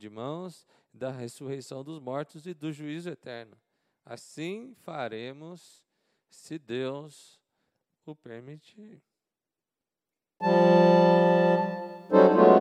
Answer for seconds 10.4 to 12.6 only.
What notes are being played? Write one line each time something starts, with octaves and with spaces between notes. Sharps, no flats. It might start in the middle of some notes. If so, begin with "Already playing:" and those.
F3 G3 A5
F#3 G3 C#4 D#4 A4 C5
F#3 G#3 A3 B3 C#4 F4